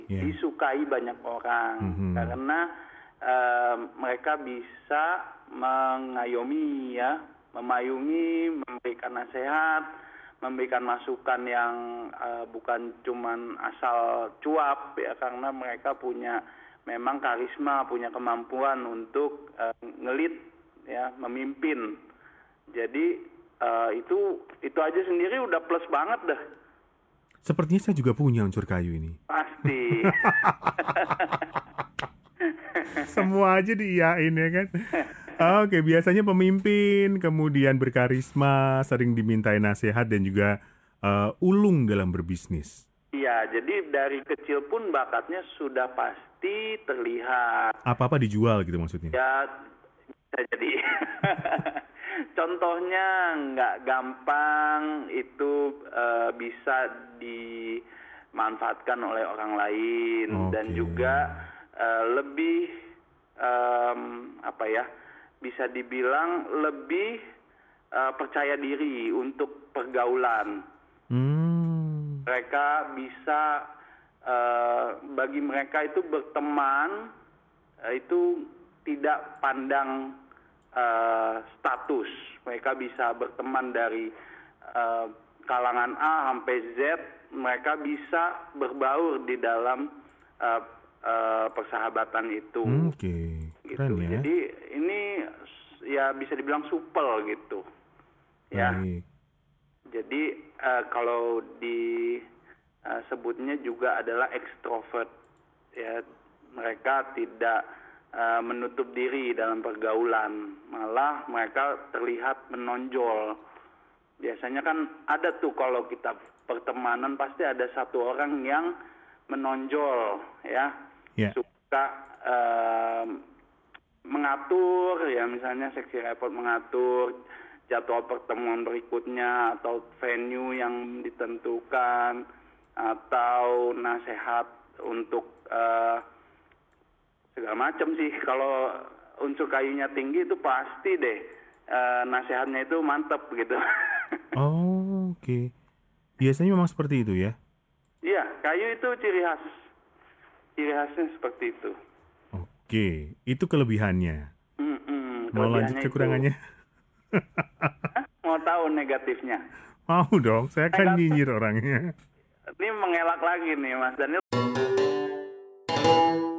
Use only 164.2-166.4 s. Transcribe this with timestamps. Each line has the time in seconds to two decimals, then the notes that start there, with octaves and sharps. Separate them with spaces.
164.33 B2
164.55 C3
164.77 D3
165.69 E3
165.76 D3
165.84 E3